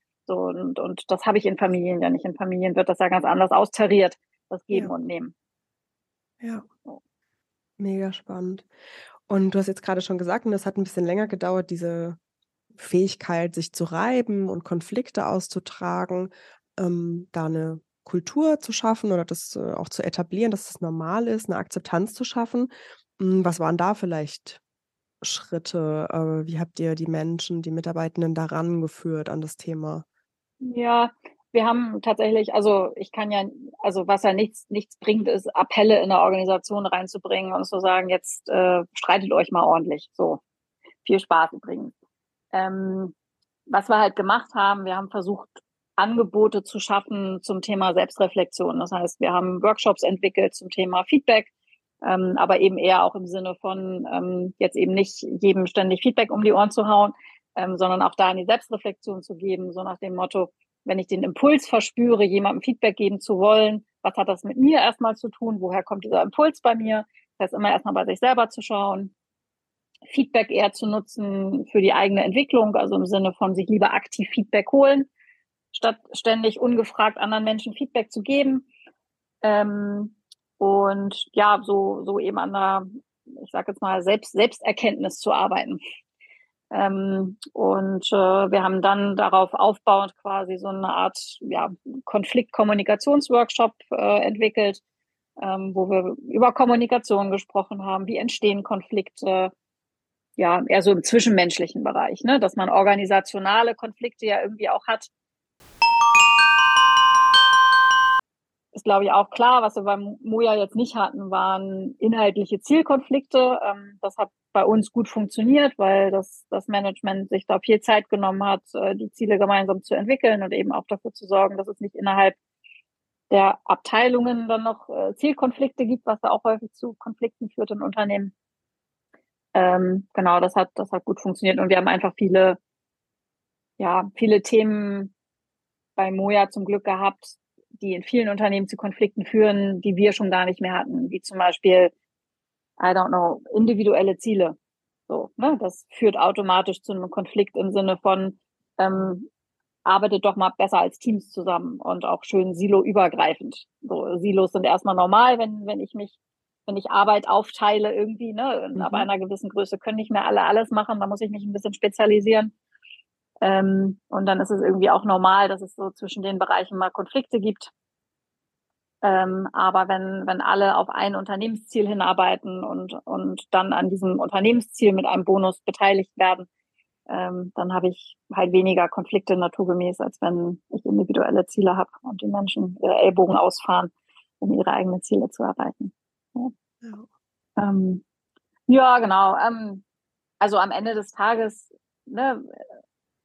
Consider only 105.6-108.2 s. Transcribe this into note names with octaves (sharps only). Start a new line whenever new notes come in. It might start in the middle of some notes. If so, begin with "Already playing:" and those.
A#5
D6
D#7
A#5 F7
G6
C6
C6
C6
C6
G6 G7
C6
G6
C6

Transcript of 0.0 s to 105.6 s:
So, und, und das habe ich in Familien ja nicht. In Familien wird das ja ganz anders austariert, das Geben ja. und Nehmen. Ja. Mega spannend. Und du hast jetzt gerade schon gesagt, und das hat ein bisschen länger gedauert, diese Fähigkeit, sich zu reiben und Konflikte auszutragen, ähm, da eine Kultur zu schaffen oder das äh, auch zu etablieren, dass es normal ist, eine Akzeptanz zu schaffen. Hm, was waren da vielleicht Schritte? Äh, wie habt ihr die Menschen, die Mitarbeitenden daran geführt an das Thema? Ja, wir haben tatsächlich, also ich kann ja, also was ja nichts, nichts bringt, ist Appelle in der Organisation reinzubringen und zu sagen, jetzt äh, streitet euch mal ordentlich. So. Viel Spaß übrigens. Ähm, was wir halt gemacht haben, wir haben versucht, Angebote zu schaffen zum Thema Selbstreflexion. Das heißt, wir haben Workshops entwickelt zum Thema Feedback, ähm, aber eben eher auch im Sinne von ähm, jetzt eben nicht jedem ständig Feedback um die Ohren zu hauen, ähm, sondern auch da in die Selbstreflexion zu geben, so nach dem Motto, wenn ich den Impuls verspüre, jemandem Feedback geben zu wollen, was hat das mit mir erstmal zu tun? Woher kommt dieser Impuls bei mir? Das heißt, immer erstmal bei sich selber zu schauen, Feedback eher zu nutzen für die eigene Entwicklung, also im Sinne von sich lieber aktiv Feedback holen, statt ständig ungefragt anderen Menschen Feedback zu geben. Ähm, und ja, so, so eben an der, ich sage jetzt mal, Selbst, Selbsterkenntnis zu arbeiten. Ähm, und äh, wir haben dann darauf aufbauend quasi so eine Art ja, Konfliktkommunikationsworkshop äh, entwickelt, ähm, wo wir über Kommunikation gesprochen haben, wie entstehen Konflikte, ja, eher so im zwischenmenschlichen Bereich, ne? dass man organisationale Konflikte ja irgendwie auch hat,